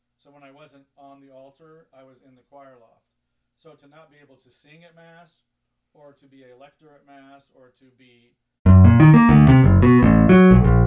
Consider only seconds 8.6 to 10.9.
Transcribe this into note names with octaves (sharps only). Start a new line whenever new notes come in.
F#2
A#2
D#3
A#3
D2
C3
F#1
B2
A1
F#3
B1
A#1